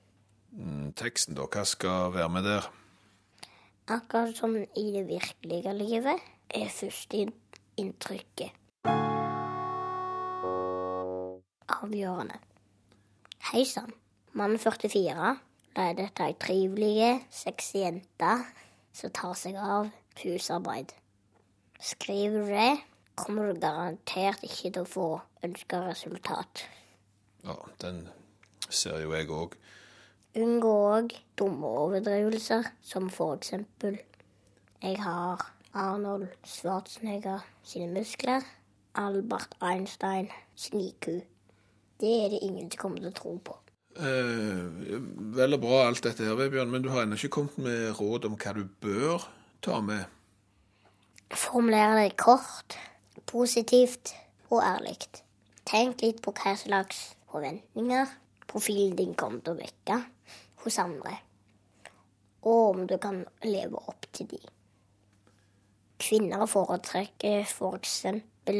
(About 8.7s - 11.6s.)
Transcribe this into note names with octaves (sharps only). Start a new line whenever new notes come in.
A2 D3 F#4 A4 F5 G#5
F#2